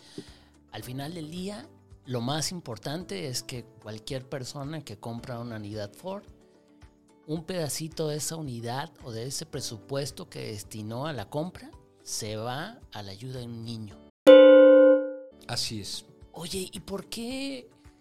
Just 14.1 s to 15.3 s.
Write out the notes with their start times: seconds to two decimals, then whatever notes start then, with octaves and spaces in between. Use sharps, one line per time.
14.27 D4 B4 C5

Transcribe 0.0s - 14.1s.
Al final del día, lo más importante es que cualquier persona que compra una unidad Ford, un pedacito de esa unidad o de ese presupuesto que destinó a la compra se va a la ayuda de un niño.